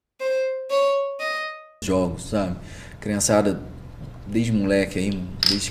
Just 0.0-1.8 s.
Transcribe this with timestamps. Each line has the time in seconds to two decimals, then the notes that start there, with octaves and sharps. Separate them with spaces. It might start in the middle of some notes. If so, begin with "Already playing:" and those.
0.21 C5
0.71 C#5
1.20 D#5